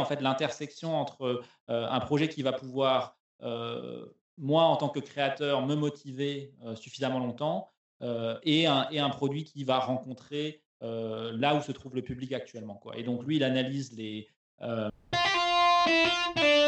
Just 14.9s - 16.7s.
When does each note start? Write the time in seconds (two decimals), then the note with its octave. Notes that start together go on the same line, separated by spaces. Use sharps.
15.13 F4
15.25 G4
15.34 F4
15.87 E4
16.05 F4
16.37 E4
16.42 D4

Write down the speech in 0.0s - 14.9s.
fait l'intersection entre euh, un projet qui va pouvoir, euh, moi en tant que créateur, me motiver suffisamment longtemps, et un, et, un, produit qui va rencontrer là où se trouve le public actuellement. Et donc lui, il analyse les,